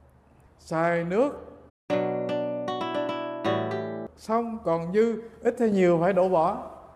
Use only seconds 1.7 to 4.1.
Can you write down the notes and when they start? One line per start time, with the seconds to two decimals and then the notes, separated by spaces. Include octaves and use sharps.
1.90 B2 F#3 D4
2.29 D4
2.68 F#4
2.81 E4
2.94 D4
3.09 E4
3.44 A2 E3 G3 F#4
3.71 G4